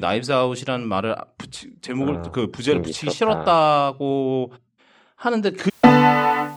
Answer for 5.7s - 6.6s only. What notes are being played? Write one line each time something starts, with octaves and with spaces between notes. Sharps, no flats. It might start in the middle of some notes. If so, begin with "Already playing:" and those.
D3 B3 A5